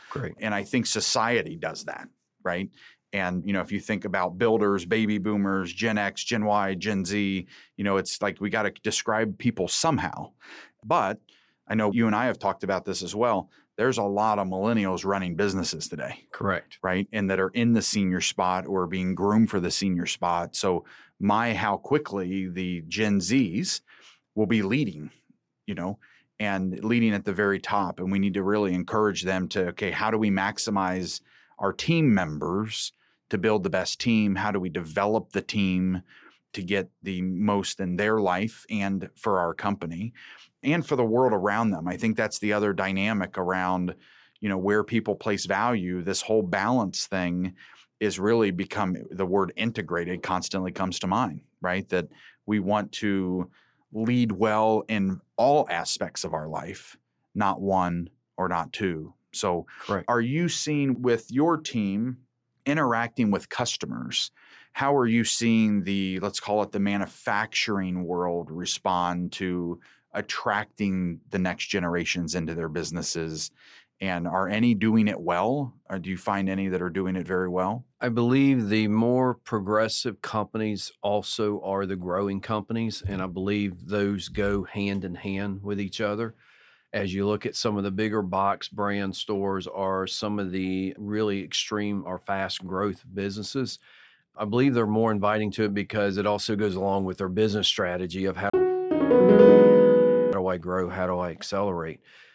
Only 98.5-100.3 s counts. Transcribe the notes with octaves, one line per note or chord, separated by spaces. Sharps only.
F#4
D#4
C#4
B3
F#3
G#3
B3
D#4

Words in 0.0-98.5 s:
Great. And I think society does that, right? And you know, if you think about builders, baby boomers, Gen X, Gen Y, Gen Z, you know, it's like we got to describe people somehow. But I know you and I have talked about this as well there's a lot of millennials running businesses today. Correct. Right. And that are in the senior spot or being groomed for the senior spot. So, my how quickly the Gen Zs will be leading, you know, and leading at the very top. And we need to really encourage them to, okay, how do we maximize our team members to build the best team? How do we develop the team? to get the most in their life and for our company and for the world around them. I think that's the other dynamic around, you know, where people place value. This whole balance thing is really become the word integrated constantly comes to mind, right? That we want to lead well in all aspects of our life, not one or not two. So, Correct. are you seeing with your team interacting with customers? How are you seeing the, let's call it the manufacturing world respond to attracting the next generations into their businesses? And are any doing it well? Or do you find any that are doing it very well? I believe the more progressive companies also are the growing companies, and I believe those go hand in hand with each other. As you look at some of the bigger box brand stores are some of the really extreme or fast growth businesses, I believe they're more inviting to it because it also goes along with their business strategy of how